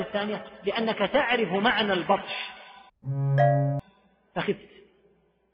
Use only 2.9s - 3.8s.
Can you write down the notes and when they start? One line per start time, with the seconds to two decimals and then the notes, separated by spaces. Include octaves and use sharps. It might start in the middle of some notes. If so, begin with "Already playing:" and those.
3.05 C#3
3.38 D5 F5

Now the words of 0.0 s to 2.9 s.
الثانية؟ لأنك تعرف معنى البطش.